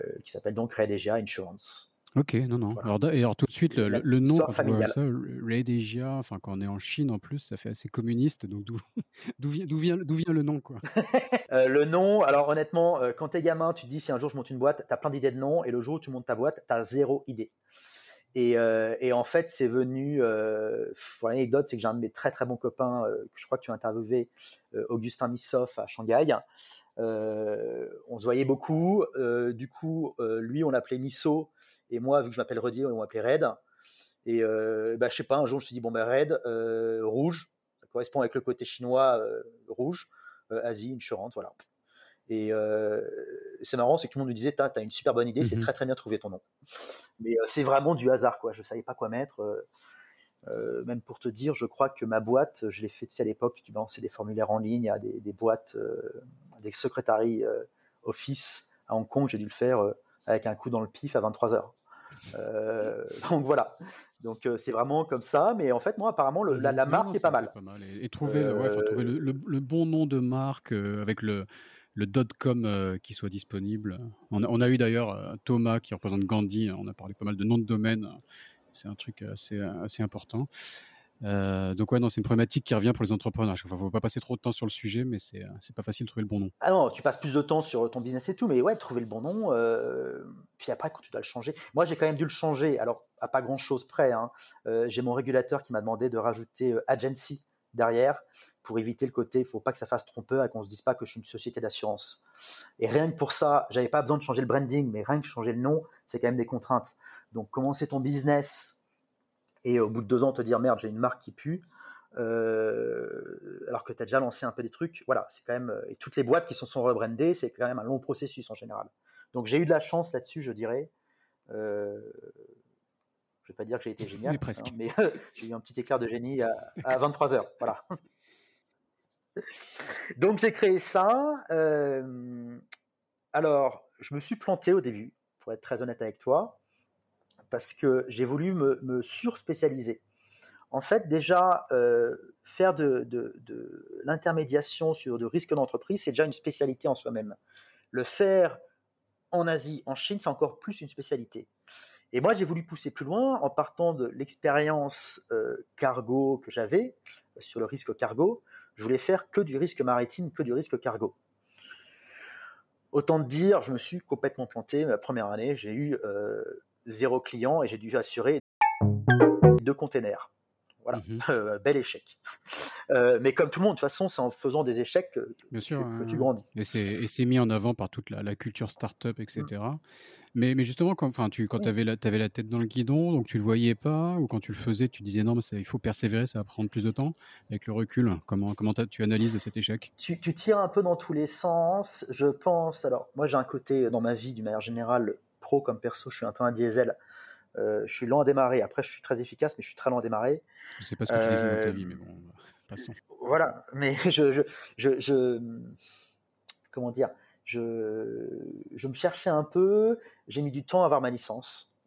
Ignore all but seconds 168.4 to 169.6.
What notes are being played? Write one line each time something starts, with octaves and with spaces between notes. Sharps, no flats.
G#5 A5 C#7
G#2 C#3
B2 F#4 G6
D4 D#4 G4 G#4 A#4 B4
F2 D#3 A3 F#4 B4